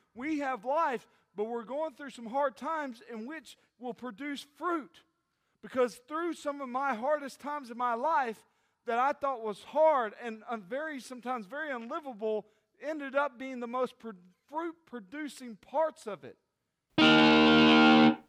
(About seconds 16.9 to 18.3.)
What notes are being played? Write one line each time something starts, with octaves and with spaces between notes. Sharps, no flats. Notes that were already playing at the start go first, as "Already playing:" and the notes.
A#3 D#4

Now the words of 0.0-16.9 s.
We have life, but we're going through some hard times in which will produce fruit. Because through some of my hardest times in my life that I thought was hard and very sometimes very unlivable ended up being the most fruit producing parts of it.